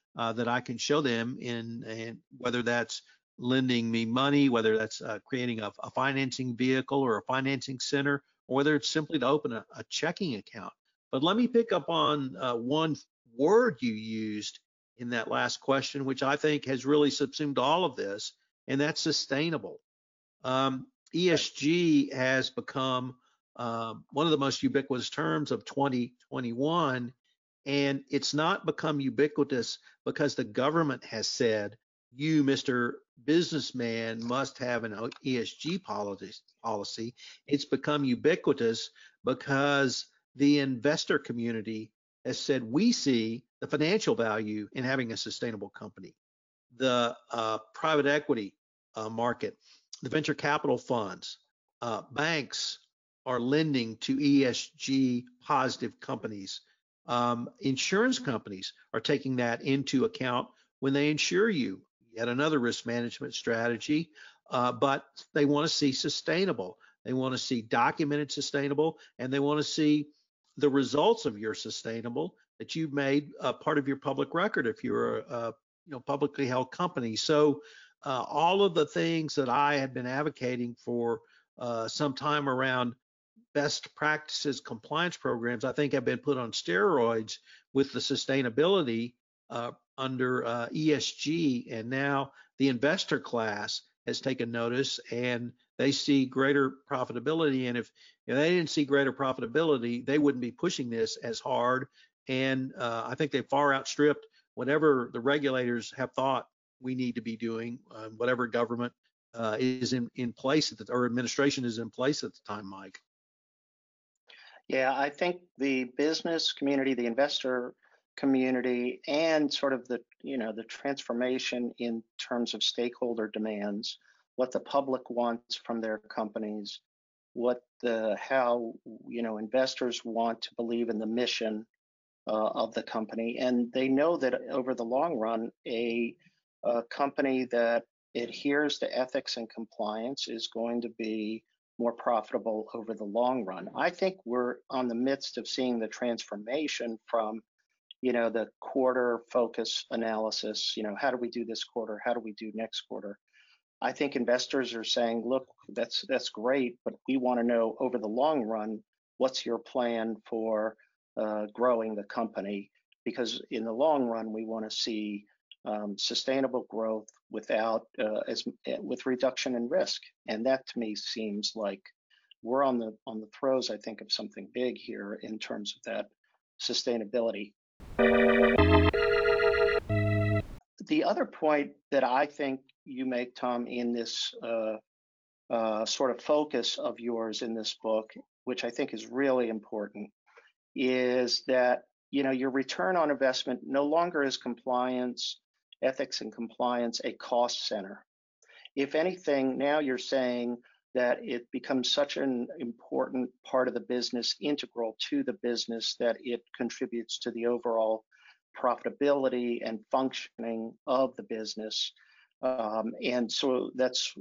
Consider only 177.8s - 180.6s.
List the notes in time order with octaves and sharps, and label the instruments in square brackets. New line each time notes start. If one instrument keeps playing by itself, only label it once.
[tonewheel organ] A#3 G4 B4 D5 D#5
F2 D#4 G#4 E5 A5 C6
G#4 A#4 E5 F6
G#2 E5